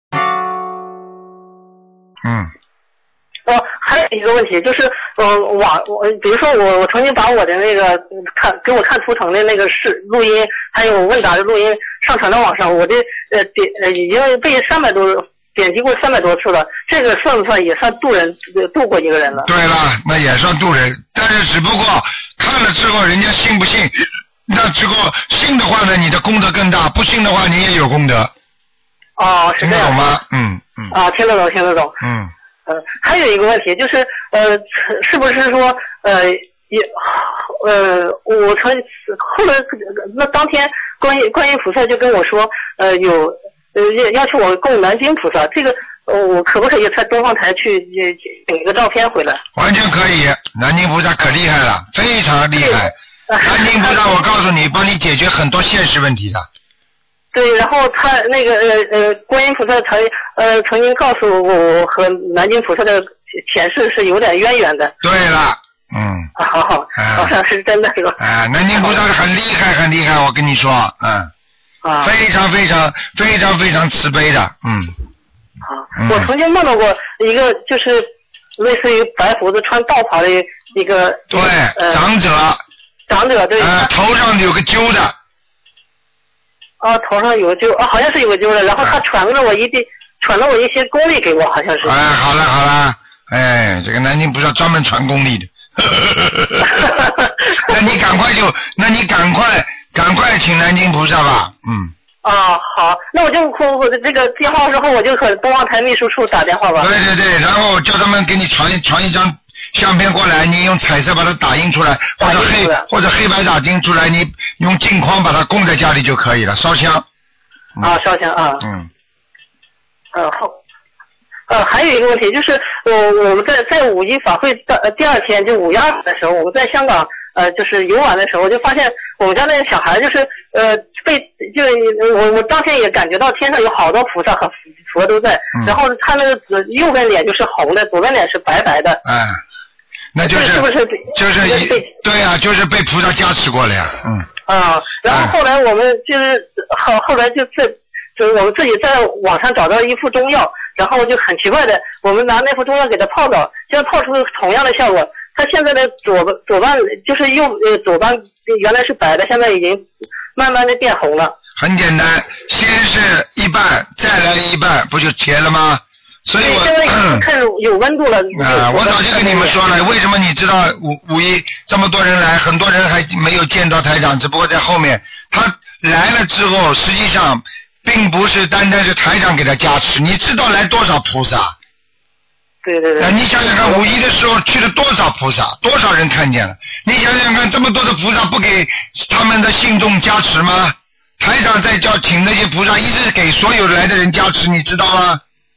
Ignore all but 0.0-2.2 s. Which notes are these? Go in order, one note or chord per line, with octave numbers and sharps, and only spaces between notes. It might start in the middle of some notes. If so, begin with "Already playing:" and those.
F#3 D4 F#4 A4 D5 F5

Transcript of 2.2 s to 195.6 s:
嗯，呃，还有一个问题就是，呃，网我比如说我我曾经把我的那个嗯看给我看图腾的那个视录音，还有问答的录音上传到网上，我的呃点呃已经被三百多点击过三百多次了，这个算不算也算渡人呃渡过一个人了？对了，那也算渡人，但是只不过看了之后，人家信不信？那之后信的话呢，你的功德更大；不信的话，你也有功德。哦，是这样听得懂。吗？嗯嗯啊，听得懂，听得懂。嗯，呃，还有一个问题就是，呃，是不是说，呃，也，呃，我从后来那当天观音观音菩萨就跟我说，呃，有呃要要求我供南京菩萨，这个呃我可不可以在东方台去呃领一个照片回来？完全可以。南京菩萨可厉害了，非常厉害。南京菩萨，我告诉你，帮你解决很多现实问题的。对，然后他那个呃呃，观音菩萨曾呃曾经告诉我，我和南京菩萨的前世是有点渊源的。对了，嗯，啊，好好，好像是真的是吧？啊，南京菩萨很厉害，很厉害，我跟你说，嗯，啊，非常非常非常非常慈悲的，嗯，嗯我曾经梦到过一个，就是类似于白胡子穿道袍的一个对，呃长者，长者，对，呃，头上有个揪的，啊，头上有个揪，啊，好像是有个然后他传了我一定传了我一些功力给我，好像是。哎，好了好了，哎，这个南京菩萨专门传功力的，那你赶快就，那你赶快赶快请南京菩萨吧，嗯。啊，好，那我就我我的这个电话之后，我就和东方台秘书处打电话吧。对对对，然后叫他们给你传传一张相片过来，你用彩色把它打印出来，或者黑或者黑白打印出来，你用镜框把它供在家里就可以了，烧香。啊，烧香啊。嗯。呃，好。呃，还有一个问题就是，我我们在在五一法会的呃第二天，就五月二的时候，我们在香港呃就是游玩的时候，就发现我们家那个小孩就是呃被就我我当天也感觉到天上有好多菩萨和佛都在，嗯然后他那个左右边脸就是红的，左边脸是白白的，哎，那就是是不是就是一对啊、就是被菩萨加持过了呀，嗯。啊，然后后来我们就是后后来就在就是我们自己在网上找到一副中药，然后就很奇怪的，我们拿那副中药给它泡澡，就泡出同样的效果。它现在的左左半就是右呃左半原来是白的，现在已经慢慢的变红了。很简单，先是一半，再来一半，不就结了吗？所以我现在已经看有温度了。啊，我早就跟你们说了，为什么你知道五五一这么多人来，很多人还没有见到台长，只不过在后面。他来了之后，实际上并不是单单是台长给他加持，你知道来多少菩萨？对对对。啊，你想想看，五一的时候去了多少菩萨，多少人看见了？你想想看，这么多的菩萨不给他们的信众加持吗？台长在叫请那些菩萨，一直给所有来的人加持，你知道吗？